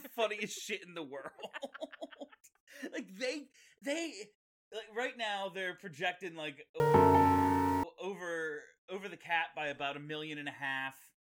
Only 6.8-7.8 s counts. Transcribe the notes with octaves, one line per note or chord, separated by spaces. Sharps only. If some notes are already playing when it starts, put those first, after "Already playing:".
Already playing: D3 A#4
F#2 A4
A4